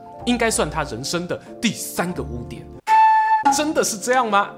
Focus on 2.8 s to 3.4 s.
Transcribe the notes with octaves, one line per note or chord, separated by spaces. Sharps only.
A5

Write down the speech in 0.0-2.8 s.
应该算他人生的第三个污点。